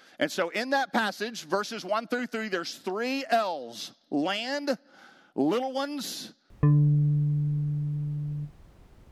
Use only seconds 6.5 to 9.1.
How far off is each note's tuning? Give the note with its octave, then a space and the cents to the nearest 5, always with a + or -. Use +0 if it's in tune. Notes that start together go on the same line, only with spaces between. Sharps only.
D3 +5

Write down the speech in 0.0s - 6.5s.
And so in that passage, verses 1 through 3, there's three L's land, little ones,